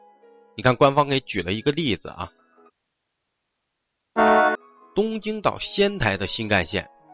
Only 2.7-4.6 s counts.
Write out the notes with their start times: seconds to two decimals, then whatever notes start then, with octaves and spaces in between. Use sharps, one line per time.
4.17 A3 D#4 F#4 F5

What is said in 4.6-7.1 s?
东京到仙台的新干线